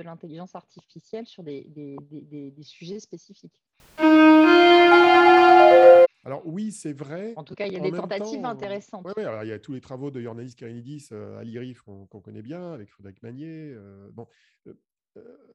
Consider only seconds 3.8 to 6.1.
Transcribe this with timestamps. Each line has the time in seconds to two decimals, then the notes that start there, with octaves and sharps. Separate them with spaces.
3.99 D#4
4.46 F4
4.91 F4 G#5
5.03 F#5
5.14 F#5
5.25 G#5
5.37 F#5
5.49 F5
5.60 D#5
5.71 C5
5.83 C5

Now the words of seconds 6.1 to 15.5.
Alors oui, c'est vrai. En tout cas, il y a des tentatives intéressantes. Oui, il y a tous les travaux de Yornanis Karinidis euh, à l'IRIF qu'on connaît bien, avec Frédéric Magnier. Euh, bon, euh,